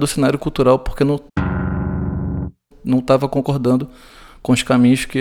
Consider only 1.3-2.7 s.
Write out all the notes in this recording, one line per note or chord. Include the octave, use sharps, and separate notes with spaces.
E1 C#2 F#2